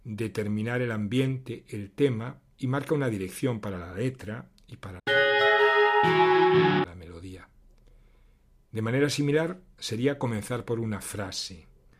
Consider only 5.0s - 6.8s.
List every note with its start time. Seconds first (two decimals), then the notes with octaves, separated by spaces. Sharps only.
5.08 G#4 C#5 F#6 A#6 G7
5.39 E5 E6 A#6
5.58 G#5 A#5
6.04 E3 F#4
6.55 D3 F#3